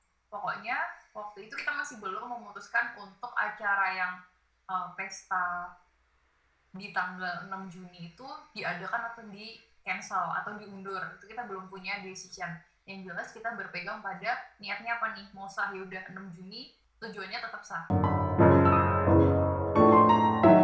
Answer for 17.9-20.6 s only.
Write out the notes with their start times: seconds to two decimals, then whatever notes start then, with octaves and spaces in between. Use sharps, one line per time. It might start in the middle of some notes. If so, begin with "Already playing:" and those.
Already playing: G#1 F#2 D3 F#3 A#3
18.04 B5
18.38 F#2 C#3 F3 G#3
18.65 E6
18.72 D#6
19.07 F#1 E2 C#3
19.75 A2 F3 A3 D4 C#6
19.92 C6
20.09 A#5
20.43 D#3 F#3 E5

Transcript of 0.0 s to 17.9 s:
Pokoknya waktu itu kita masih belum memutuskan untuk acara yang uh, pesta di tanggal 6 Juni itu diadakan atau di cancel atau diundur. Itu kita belum punya decision. Yang jelas kita berpegang pada niatnya apa nih? Mau sah ya udah 6 Juni tujuannya tetap sah.